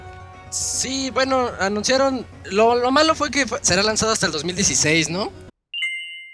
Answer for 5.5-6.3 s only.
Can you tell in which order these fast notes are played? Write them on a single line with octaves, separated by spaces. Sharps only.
F7 F#7 C7